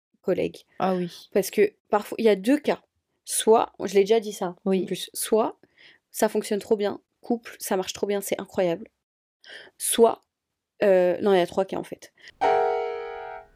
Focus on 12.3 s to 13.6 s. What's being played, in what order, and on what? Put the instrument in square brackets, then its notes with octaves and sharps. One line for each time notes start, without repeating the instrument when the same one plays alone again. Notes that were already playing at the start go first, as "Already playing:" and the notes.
[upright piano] G#4 A#4 E5 F#5 G5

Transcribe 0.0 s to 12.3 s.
collègues Ah oui. parce que parfois il y a deux cas. Soit, je l'ai déjà dit ça, Oui. en plus, soit ça fonctionne trop bien, couple, ça marche trop bien, c'est incroyable. Soit, euh, non, il y a trois cas en fait.